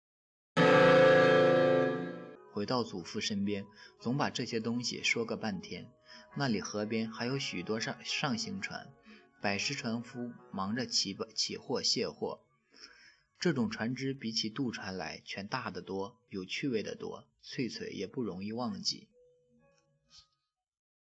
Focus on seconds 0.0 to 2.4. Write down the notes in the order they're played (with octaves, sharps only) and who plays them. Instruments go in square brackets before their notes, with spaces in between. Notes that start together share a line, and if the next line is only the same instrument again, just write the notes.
[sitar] F2 B2 D3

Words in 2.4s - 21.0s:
回到祖父身边，总把这些东西说个半天。那里河边还有许多上上行船，百十船夫忙着起起货卸货。这种船只比起渡船来，全大得多，有趣味得多。翠翠也不容易忘记。